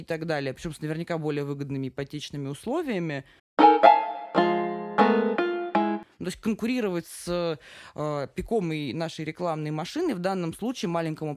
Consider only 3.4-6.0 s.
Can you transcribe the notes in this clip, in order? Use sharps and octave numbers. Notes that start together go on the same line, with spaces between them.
D#4 A4 A#4 G#5
E5 F5 G#5 A5
F3 G#3 F4
G#3 A3 B3 A#4
F4
G#3 E4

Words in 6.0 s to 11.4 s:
То есть конкурировать с э, пиком и нашей рекламной машиной в данном случае маленькому